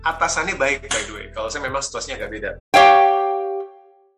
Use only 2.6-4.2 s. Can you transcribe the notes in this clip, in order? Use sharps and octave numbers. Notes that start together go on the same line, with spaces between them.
G4 C#5 F5 G5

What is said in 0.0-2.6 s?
Atasannya baik by the way. Kalau saya memang situasinya agak beda.